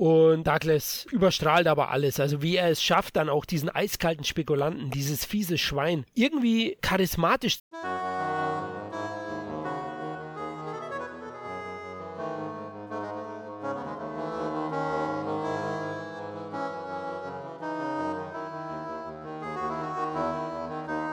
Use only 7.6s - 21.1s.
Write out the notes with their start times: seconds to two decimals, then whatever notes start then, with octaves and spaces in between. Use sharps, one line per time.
7.73 E4
7.83 F#2 F#4
8.00 F#2
8.19 D#3
8.37 F#2
8.55 G#2
8.74 G#2
8.91 G#2 E4
9.10 G#2
9.28 D#2
9.46 D#2
9.63 C#3 F#4
9.82 D#2
10.01 D#3
10.19 D#3
10.36 D#2 G#4
10.55 D#3
10.66 G#4
10.72 B2 A4
10.81 E5
10.91 E2 C#5
11.00 B4
11.08 E2
11.21 A4
11.28 B2
11.33 G#4
11.44 F#2
11.64 F#2
11.81 F#2
11.99 E3
12.17 D#3 A3
12.35 G#2
12.54 G#2
12.72 G#2
12.89 G#2 A3
13.02 G#3
13.08 G#2
13.15 A3
13.26 G#2
13.45 G#2
13.62 C#3 C#4
13.74 B3
13.80 D#2
13.86 G#3
13.98 D#2 A3
14.17 E3
14.34 D#2
14.53 D#3
14.71 D#3 C#4
14.89 D#2
15.07 G#2
15.26 D#3
15.43 G#2 E4
15.62 D#3
15.80 G#2
15.98 E3
16.15 G#2
16.33 E3
16.52 E3 C#4
16.70 F#2
16.89 E3
17.06 F#2
17.25 C#3
17.43 E3
17.60 E3 D#4
17.79 C#3
17.97 F#2
18.16 D#3
18.33 D#3 E4
18.51 D#3
18.69 D#2
18.87 D#2
19.05 D#2
19.23 D#3
19.42 D#2 G#4
19.55 D#2 F#4
19.69 E4
19.77 D#3 F#4
19.96 D#3
20.14 E2 E4
20.32 D#3
20.51 E2
20.69 D#3
20.87 D#2 D#4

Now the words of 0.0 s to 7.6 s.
Und Douglas überstrahlt aber alles. Also wie er es schafft, dann auch diesen eiskalten Spekulanten, dieses fiese Schwein, irgendwie charismatisch